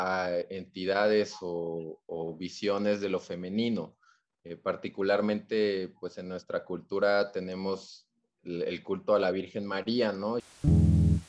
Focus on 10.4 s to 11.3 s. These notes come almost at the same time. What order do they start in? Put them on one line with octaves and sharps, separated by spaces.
D3 E2 G#2